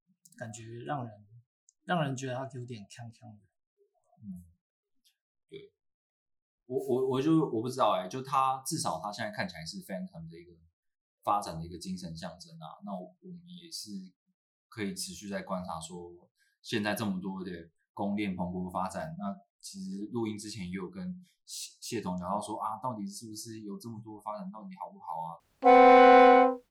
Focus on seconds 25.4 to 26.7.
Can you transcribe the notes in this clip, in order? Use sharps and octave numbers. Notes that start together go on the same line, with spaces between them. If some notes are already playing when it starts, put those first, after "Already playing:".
C4 B4 F#5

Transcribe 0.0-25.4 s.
感觉让人让人觉得他有点康康的。嗯，对，我我我就我不知道哎、就他至少他现在看起来是 Phantom 的一个 发展的一个精神象征啊。那我们也是可以持续在观察说，现在这么多的供链蓬勃发展，那其实录音之前也有跟谢谢总聊到说啊，到底是不是有这么多发展，到底好不好啊？